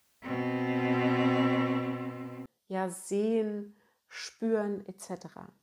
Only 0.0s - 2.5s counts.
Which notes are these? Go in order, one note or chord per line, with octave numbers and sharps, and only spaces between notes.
B2 C4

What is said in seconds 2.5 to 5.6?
ja sehen, spüren etc.